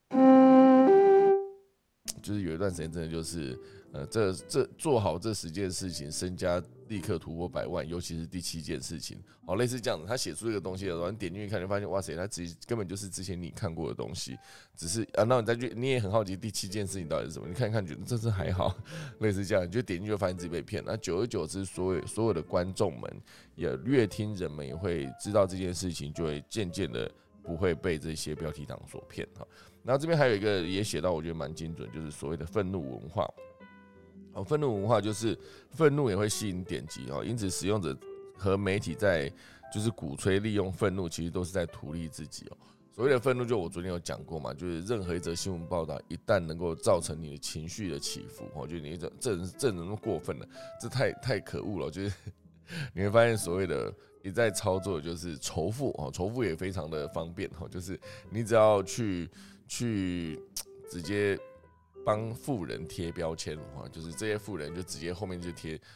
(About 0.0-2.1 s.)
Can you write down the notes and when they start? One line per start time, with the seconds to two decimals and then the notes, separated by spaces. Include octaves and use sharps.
0.15 C4
0.87 G4